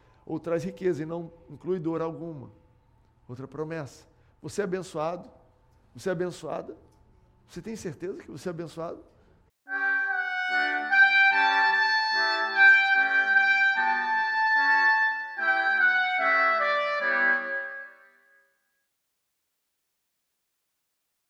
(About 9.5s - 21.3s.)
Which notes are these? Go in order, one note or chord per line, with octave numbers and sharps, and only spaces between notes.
C#4 G4 G5
F#5
A3 D4 F#4
G5
G3 C#4 G4 A5
A5
A3 E4 G4
G5
A3 C#4 G4 G5
G5
G3 B3 F#4 A5
C#4 F#4
A3 E4 G4 G5
F#5
A3 C#4 G4 E5
D5
G3 B3 E4 G4 C#5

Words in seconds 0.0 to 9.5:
ou traz riqueza e não inclui dor alguma. Outra promessa. Você é abençoado, você é abençoada, você tem certeza que você é abençoado?